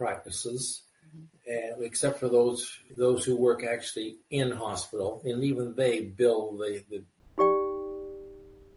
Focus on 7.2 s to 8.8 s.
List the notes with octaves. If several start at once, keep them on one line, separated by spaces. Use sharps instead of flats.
D#4 G4 D5 G5